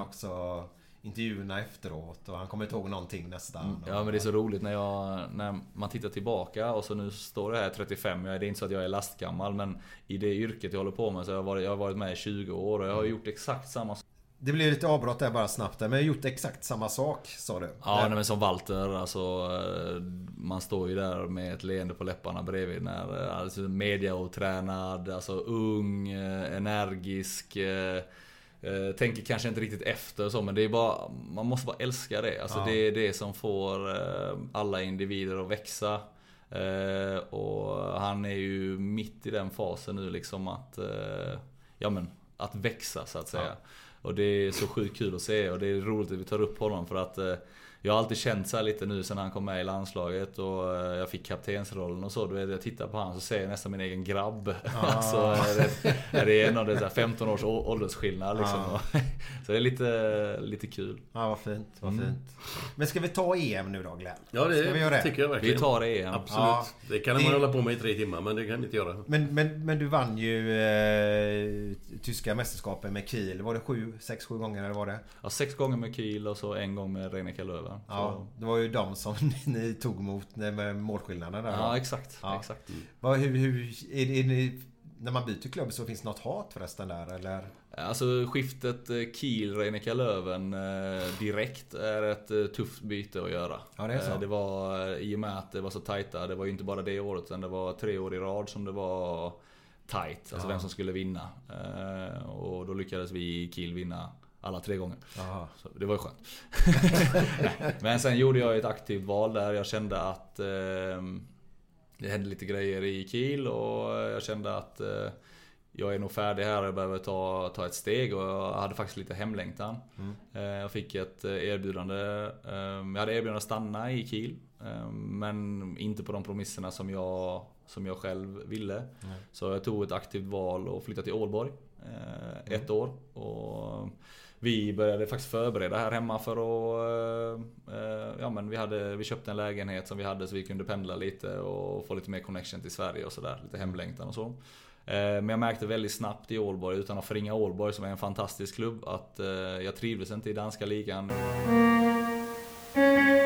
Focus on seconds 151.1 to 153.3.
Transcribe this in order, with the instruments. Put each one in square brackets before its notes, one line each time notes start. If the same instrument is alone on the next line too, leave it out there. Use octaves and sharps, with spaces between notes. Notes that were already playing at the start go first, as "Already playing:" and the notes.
Already playing: [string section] E2 B2 G3 B3
[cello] A#3
C#4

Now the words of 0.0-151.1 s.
också. Intervjuerna efteråt och han kommer inte ihåg någonting nästan. Ja men det är så roligt när, jag, när man tittar tillbaka och så nu står jag här 35. Jag, det är inte så att jag är lastgammal men i det yrket jag håller på med så har jag varit, jag har varit med i 20 år och jag har gjort exakt samma sak. Det blev lite avbrott där bara snabbt där, men jag har gjort exakt samma sak sa du. Ja, nej, men som Walter, alltså eh, Man står ju där med ett leende på läpparna bredvid när eh, alltså, mediaotränad, alltså ung, eh, energisk Tänker kanske inte riktigt efter och så men det är bara Man måste bara älska det. Alltså Ja. det är det som får alla individer att växa. Och han är ju mitt i den fasen nu liksom att Ja men att växa så att säga. Och det är så sjukt kul att se och det är roligt att vi tar upp honom för att eh, jag har alltid känt så här lite nu sen han kom med i landslaget och eh, jag fick kaptensrollen och så. Då är det, jag tittar på honom så ser jag nästan min egen grabb. alltså, är det, är det så här 15 års åldersskillnad liksom. så det är lite, lite kul. Ja, vad fint. Vad fint. Men ska vi ta EM nu då Glenn? Ja, det Ska vi göra det? tycker jag verkligen. Vi tar EM. Absolut. Ja. Det kan man Det- hålla på med i tre timmar, men det kan vi inte göra. Men, men, men du vann ju eh, tyska mästerskapen med Kiel. Var det sju, sex, sju gånger eller var det? Ja, sex gånger med Kiel och så en gång med Reinecker Löwen. Ja, det var ju de som ni tog mot med målskillnaden där. ja, exakt. Ja. exakt. Vad, hur, hur, är, är det, när man byter klubb så finns det något hat förresten där eller? Alltså skiftet eh, kiel reinecker löven eh, direkt är ett eh, tufft byte att göra. Ja, det är så. Det var, I och med att det var så tajta, det var ju inte bara det året utan det var tre år i rad som det var tight. Alltså vem som skulle vinna. Och då lyckades vi i Kiel vinna alla tre gånger. Så det var ju skönt. Men sen gjorde jag ett aktivt val där. Jag kände att eh, det hände lite grejer i Kiel och jag kände att eh, jag är nog färdig här och jag behöver ta, ta ett steg och jag hade faktiskt lite hemlängtan. Eh, Jag fick ett eh, erbjudande. eh, Jag hade erbjudande att stanna i Kiel. eh, Men inte på de premisserna som jag, som jag själv ville. Så jag tog ett aktivt val och flyttade till Ålborg. eh, Ett år. Och vi började faktiskt förbereda här hemma för att... Eh, eh, Ja men vi, hade, vi köpte en lägenhet som vi hade så vi kunde pendla lite och få lite mer connection till Sverige och sådär. Lite hemlängtan och så. Eh, Men jag märkte väldigt snabbt i Ålborg, utan att förringa Ålborg som är en fantastisk klubb, att eh, jag trivdes inte i danska ligan.